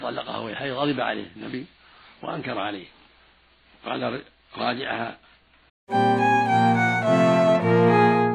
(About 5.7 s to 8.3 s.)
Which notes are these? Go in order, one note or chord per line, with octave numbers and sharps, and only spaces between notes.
A#2 G3 C4 G5
G#5
A#2 F3 A#3 G5
F#5
C3 F3 A3 E5
A#2 F3 A#3 A#4
G#4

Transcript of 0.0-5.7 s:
طلقها وهي حيض غضب عليه النبي وأنكر عليه. قال راجعها